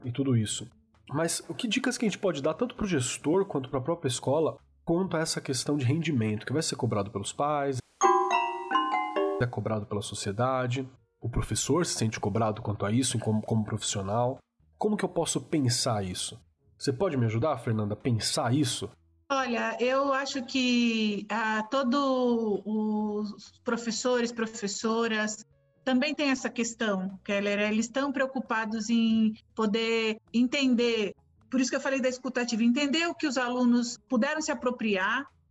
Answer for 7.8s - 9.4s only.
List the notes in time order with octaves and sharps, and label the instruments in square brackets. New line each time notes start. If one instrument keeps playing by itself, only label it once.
[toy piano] D4 F4 F#4 G5 C#6 D6
F5 A#5 B5
C#4 D#4 C6
F#5 G#5
D#4 G4 D5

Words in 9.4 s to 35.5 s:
é cobrado pela sociedade, o professor se sente cobrado quanto a isso como, como profissional. Como que eu posso pensar isso? Você pode me ajudar, Fernanda, a pensar isso? Olha, eu acho que ah, todos os professores, professoras, também tem essa questão, Keller, eles estão preocupados em poder entender por isso que eu falei da escutativa, entender o que os alunos puderam se apropriar